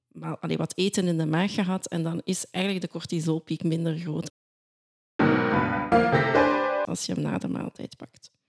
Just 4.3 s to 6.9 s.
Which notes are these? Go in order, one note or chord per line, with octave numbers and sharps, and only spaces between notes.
G#2 B2 D#3 F#3
C#2 G2 B2 B4
F3 A#3 F5
C3 G4 A4 A#6 B6
D4 G4 B4 C5 D5 G#5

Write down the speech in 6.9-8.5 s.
als je hem na de maaltijd pakt.